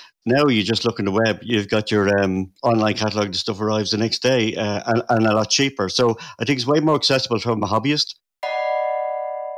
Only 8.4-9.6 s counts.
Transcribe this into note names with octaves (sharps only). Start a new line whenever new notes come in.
D5 D#5 F#5 B5 C7